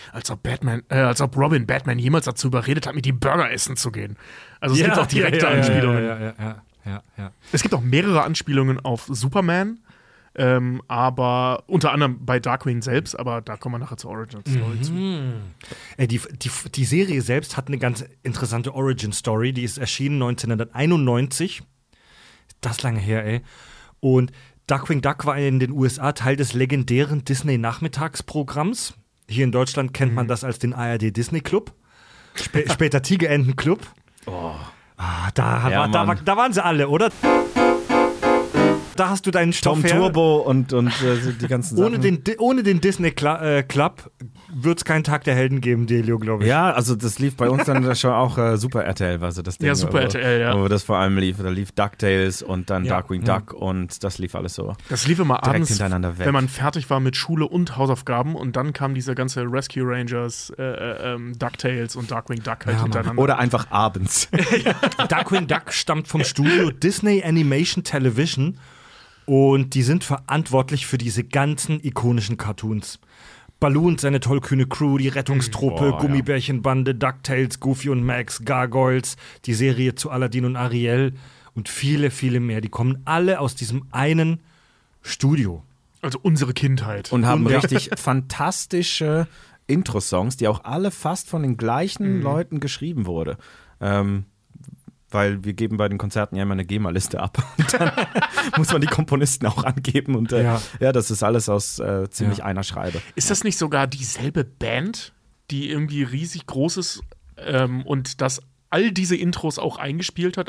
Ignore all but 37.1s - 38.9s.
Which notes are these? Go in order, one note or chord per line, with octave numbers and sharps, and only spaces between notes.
B3 D4 F4 G#4 C5
B3 D4 F4 G#4 C5
B3 D4 F4 G#4 C5
B3 D4 F4 G#4 C5
D3 G3 B3 D#4